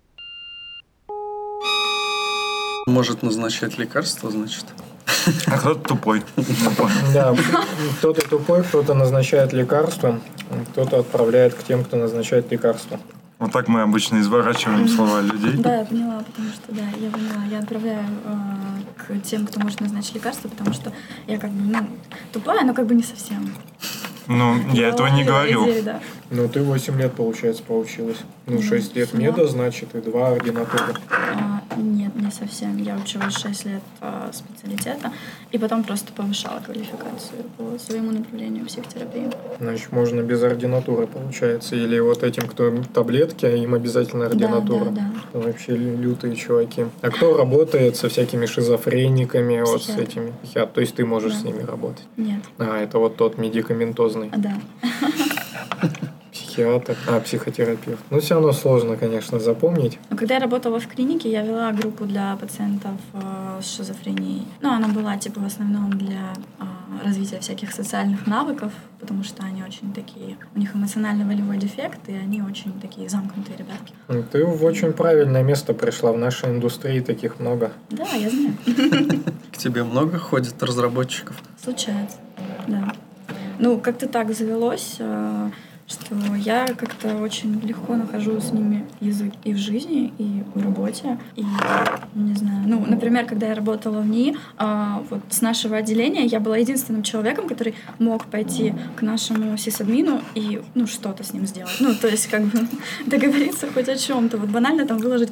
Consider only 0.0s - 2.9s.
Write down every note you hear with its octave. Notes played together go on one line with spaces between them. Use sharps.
F6
G#4
D6 D#6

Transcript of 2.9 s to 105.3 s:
может назначать лекарства, значит. А кто-то тупой. Да, кто-то тупой, кто-то назначает лекарства. Кто-то отправляет к тем, кто назначает лекарства. Вот так мы обычно изворачиваем слова людей. Да, я поняла, потому что, да, я поняла. Я отправляю э, к тем, кто может назначить лекарства, потому что я как бы, ну, тупая, но как бы не совсем. Ну, я этого не да. Ну, ты 8 лет, получается, поучилась. Ну, Ну, 6 лет ну. меда, значит, и 2 ординатуры. Нет, не совсем. Я училась 6 лет а, специалитета, и потом просто повышала квалификацию по своему направлению психотерапии. Значит, можно без ординатуры, получается. Или вот этим, кто таблетки, а им обязательно ординатура. Да, да, да. Вообще лю- лютые чуваки. А кто работает со всякими шизофрениками, вот с этими? Психиатр. То есть ты можешь Да. с ними работать. Нет. А, это вот тот медикаментозный Да. психиатр, а, психотерапевт. Ну, все равно сложно, конечно, запомнить. Но когда я работала в клинике, я вела группу для пациентов э, с шизофренией. Ну, она была, типа, в основном для э, развития всяких социальных навыков, потому что они очень такие... У них эмоционально-волевой дефект, и они очень такие замкнутые ребятки. Ну, Ты в очень правильное место пришла. В нашей индустрии таких много. Да, я знаю. К тебе много ходит разработчиков? Случается, да. Ну, как-то так завелось, э, что я как-то очень легко нахожу с ними язык и в жизни, и в работе. И, не знаю, ну, например, когда я работала в НИИ, э, вот с нашего отделения я была единственным человеком, который мог пойти к нашему сисадмину и, ну, что-то с ним сделать. Ну, то есть, как бы договориться хоть о чем-то. Вот банально там выложить